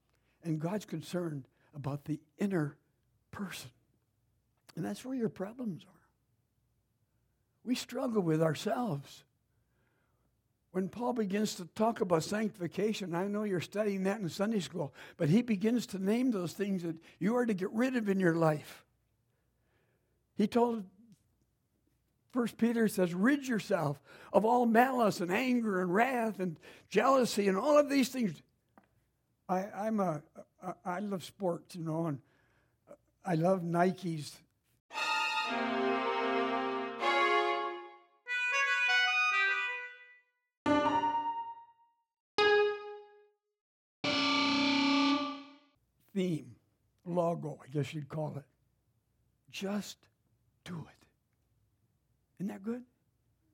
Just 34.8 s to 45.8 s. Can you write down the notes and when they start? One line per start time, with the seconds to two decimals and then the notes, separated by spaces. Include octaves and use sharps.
34.94 A5 A#5 D#6 F6
35.46 C3 A#3
37.00 F4 G#4 C#5
38.28 B4
38.53 C#5
38.66 B4
38.89 F#5
39.07 D#6
39.32 G4
39.49 B4
40.66 D4
40.85 A#5
42.38 G#4
44.04 C#4 D5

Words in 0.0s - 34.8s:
And God's concerned about the inner person. And that's where your problems are. We struggle with ourselves. When Paul begins to talk about sanctification, I know you're studying that in Sunday school, but he begins to name those things that you are to get rid of in your life. He told First Peter says, rid yourself of all malice and anger and wrath and jealousy and all of these things. I, I'm a, I love sports, you know, and I love Nike's